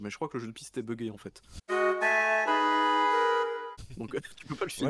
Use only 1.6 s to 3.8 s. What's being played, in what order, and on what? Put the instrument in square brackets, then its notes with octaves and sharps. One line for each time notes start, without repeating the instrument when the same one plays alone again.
[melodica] G#3 D#5 [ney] F#4
[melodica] A3 G#5 A5 [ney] E5
[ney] D#4 [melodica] G#4 B4 B5
[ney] A#4